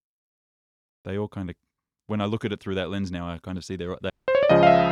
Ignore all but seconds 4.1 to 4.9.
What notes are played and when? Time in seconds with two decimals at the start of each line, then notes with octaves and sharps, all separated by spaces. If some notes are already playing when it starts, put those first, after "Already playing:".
4.28 C5
4.35 C#5
4.43 D5
4.49 C#2 C#3 F3 D#5
4.63 F5
4.67 E5